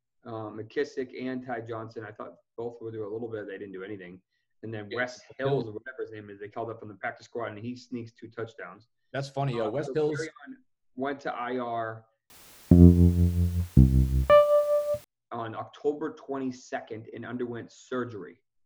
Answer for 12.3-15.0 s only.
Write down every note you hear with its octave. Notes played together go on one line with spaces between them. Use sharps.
F2
C2
D5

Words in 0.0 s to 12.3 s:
Um, McKissic and Ty Johnson. I thought both would do a little bit. They didn't do anything. And then yeah. Wes Hills or whatever his name is, they called up on the practice squad and he sneaks two touchdowns. That's funny, yo. Uh, Wes so Hills went to IR